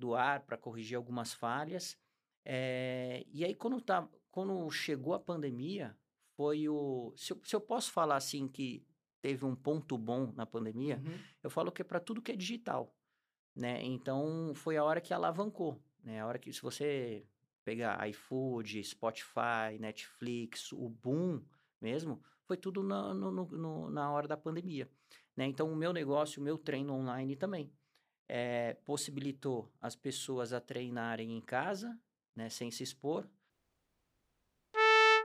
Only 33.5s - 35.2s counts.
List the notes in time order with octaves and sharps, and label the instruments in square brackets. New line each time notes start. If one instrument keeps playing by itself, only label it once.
[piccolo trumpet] A4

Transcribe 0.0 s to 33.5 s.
do ar para corrigir algumas falhas. É, e aí, quando, tá, quando chegou a pandemia, foi o. Se eu, se eu posso falar assim que teve um ponto bom na pandemia, uhum. eu falo que é para tudo que é digital. Né? Então, foi a hora que alavancou. Né? A hora que, se você pegar iFood, Spotify, Netflix, o boom mesmo, foi tudo na, no, no, na hora da pandemia. Né? Então, o meu negócio, o meu treino online também é, possibilitou as pessoas a treinarem em casa, né, sem se expor,